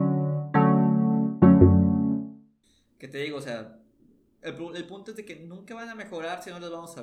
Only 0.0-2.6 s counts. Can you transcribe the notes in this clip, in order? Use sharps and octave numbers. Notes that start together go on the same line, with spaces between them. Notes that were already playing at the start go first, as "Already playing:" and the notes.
Already playing: D3 F#3 C#4
D3 F#3 A3 C#4
F#2 D3 F#3 A3 C#4
F#2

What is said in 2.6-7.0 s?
Que te digo, o sea, el, el punto es de que nunca van a mejorar si no las vamos a